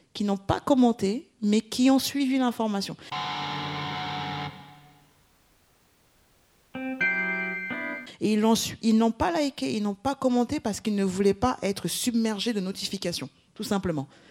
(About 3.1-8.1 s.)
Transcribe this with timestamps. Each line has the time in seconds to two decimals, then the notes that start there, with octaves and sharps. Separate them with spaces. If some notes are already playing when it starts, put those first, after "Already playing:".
3.12 F#2 D3
6.75 C4
7.01 F#3 E4 G4 G6 C7 D7
7.70 B3 D4 E4